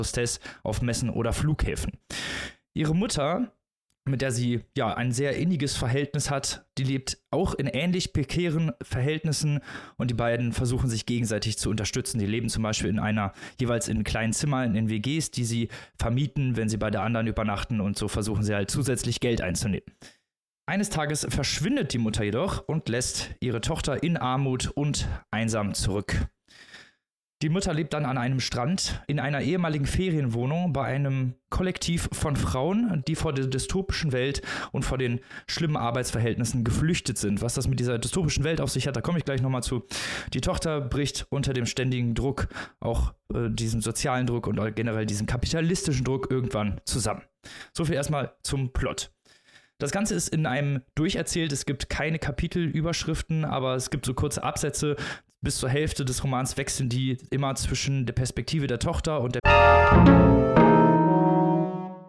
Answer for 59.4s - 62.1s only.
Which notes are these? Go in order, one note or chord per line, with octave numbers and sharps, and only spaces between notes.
E1 G#4 D5 F5 A5 A#5 D#6
B1 E2 A#2 F3 G#3
C3 C#4 A4
E3 A#3 D#4 G#4
F#3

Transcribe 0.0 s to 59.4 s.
Hostess auf Messen oder Flughäfen. Ihre Mutter mit der sie ja ein sehr inniges Verhältnis hat. Die lebt auch in ähnlich prekären Verhältnissen und die beiden versuchen sich gegenseitig zu unterstützen. Die leben zum Beispiel in einer, jeweils in kleinen Zimmern, in WGs, die sie vermieten, wenn sie bei der anderen übernachten und so versuchen sie halt zusätzlich Geld einzunehmen. Eines Tages verschwindet die Mutter jedoch und lässt ihre Tochter in Armut und einsam zurück. Die Mutter lebt dann an einem Strand in einer ehemaligen Ferienwohnung bei einem Kollektiv von Frauen, die vor der dystopischen Welt und vor den schlimmen Arbeitsverhältnissen geflüchtet sind. Was das mit dieser dystopischen Welt auf sich hat, da komme ich gleich nochmal zu. Die Tochter bricht unter dem ständigen Druck, auch äh, diesem sozialen Druck und generell diesem kapitalistischen Druck irgendwann zusammen. So viel erstmal zum Plot. Das Ganze ist in einem durcherzählt. Es gibt keine Kapitelüberschriften, aber es gibt so kurze Absätze. Bis zur Hälfte des Romans wechseln die immer zwischen der Perspektive der Tochter und der